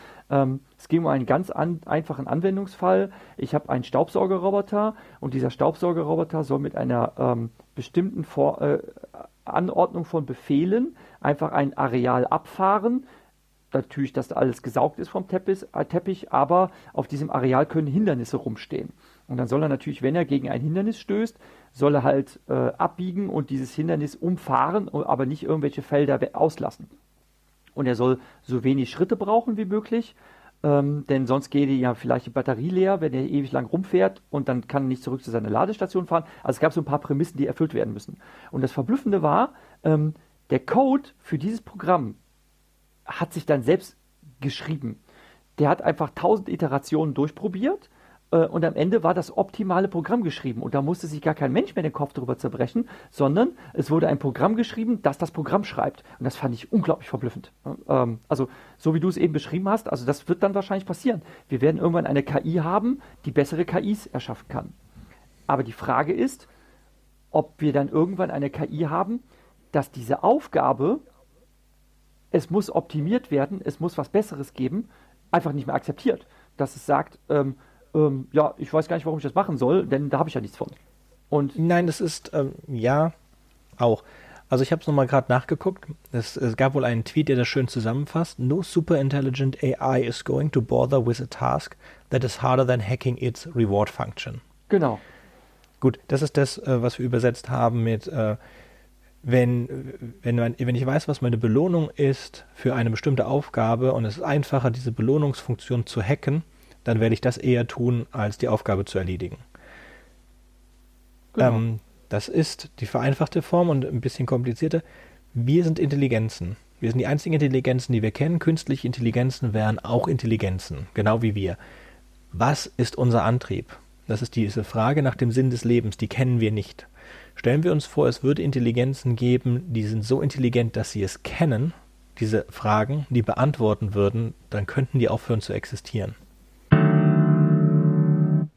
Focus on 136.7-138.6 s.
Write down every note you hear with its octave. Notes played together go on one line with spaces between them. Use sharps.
D3 D#3 F#3 A3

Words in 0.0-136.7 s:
Ähm, es ging um einen ganz an, einfachen Anwendungsfall. Ich habe einen Staubsaugerroboter und dieser Staubsaugerroboter soll mit einer ähm, bestimmten Vor äh, Anordnung von Befehlen einfach ein Areal abfahren. Natürlich, dass da alles gesaugt ist vom Teppich, äh, Teppich, aber auf diesem Areal können Hindernisse rumstehen. Und dann soll er natürlich, wenn er gegen ein Hindernis stößt, soll er halt äh, abbiegen und dieses Hindernis umfahren, aber nicht irgendwelche Felder auslassen. Und er soll so wenig Schritte brauchen wie möglich, ähm, denn sonst geht ja vielleicht die Batterie leer, wenn er ewig lang rumfährt und dann kann er nicht zurück zu seiner Ladestation fahren. Also es gab so ein paar Prämissen, die erfüllt werden müssen. Und das Verblüffende war, ähm, der Code für dieses Programm hat sich dann selbst geschrieben. Der hat einfach tausend Iterationen durchprobiert äh, und am Ende war das optimale Programm geschrieben und da musste sich gar kein Mensch mehr den Kopf darüber zerbrechen, sondern es wurde ein Programm geschrieben, das das Programm schreibt. Und das fand ich unglaublich verblüffend. Ähm, also, so wie du es eben beschrieben hast, also das wird dann wahrscheinlich passieren. Wir werden irgendwann eine KI haben, die bessere KIs erschaffen kann. Aber die Frage ist, ob wir dann irgendwann eine KI haben, dass diese Aufgabe, es muss optimiert werden, es muss was Besseres geben, einfach nicht mehr akzeptiert. Dass es sagt, ähm, ähm, ja, ich weiß gar nicht, warum ich das machen soll, denn da habe ich ja nichts von. Und Nein, das ist, ähm, ja, auch. Also ich habe es nochmal gerade nachgeguckt. Es, es, gab wohl einen Tweet, der das schön zusammenfasst. No super intelligent AI is going to bother with a task that is harder than hacking its reward function. Genau. Gut, das ist das, äh, was wir übersetzt haben mit, äh, wenn, wenn, man, wenn ich weiß, was meine Belohnung ist für eine bestimmte Aufgabe und es ist einfacher, diese Belohnungsfunktion zu hacken, dann werde ich das eher tun, als die Aufgabe zu erledigen. Genau. Ähm, das ist die vereinfachte Form und ein bisschen komplizierter. Wir sind Intelligenzen. Wir sind die einzigen Intelligenzen, die wir kennen. Künstliche Intelligenzen wären auch Intelligenzen, genau wie wir. Was ist unser Antrieb? Das ist diese Frage nach dem Sinn des Lebens, die kennen wir nicht. Stellen wir uns vor, es würde Intelligenzen geben, die sind so intelligent, dass sie es kennen, diese Fragen, die beantworten würden, dann könnten die aufhören zu existieren.